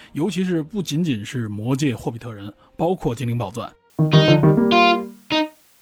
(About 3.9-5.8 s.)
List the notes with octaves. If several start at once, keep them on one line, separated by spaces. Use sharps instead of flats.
D#3
D#3 G3 D#4
D3 F3
D#3 G3
G3 A#3
F4
D#4